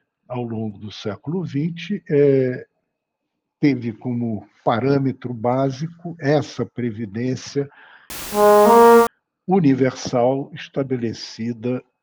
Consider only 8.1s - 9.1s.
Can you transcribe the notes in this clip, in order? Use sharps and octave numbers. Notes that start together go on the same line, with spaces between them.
G#3
A#3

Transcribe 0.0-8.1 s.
ao longo do século XX, é, teve como parâmetro básico essa previdência